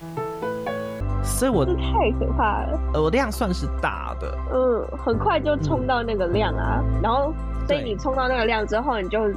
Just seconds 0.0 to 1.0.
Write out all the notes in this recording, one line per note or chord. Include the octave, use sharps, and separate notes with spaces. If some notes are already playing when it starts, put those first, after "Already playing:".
Already playing: E3
E3 A4
A2 B4
A2 C#5